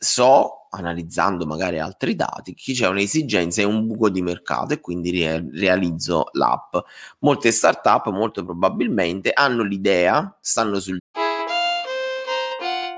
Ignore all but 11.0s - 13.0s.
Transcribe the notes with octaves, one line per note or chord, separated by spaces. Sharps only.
E4 G#4
F5
C5
C5 A#5
F4 F#5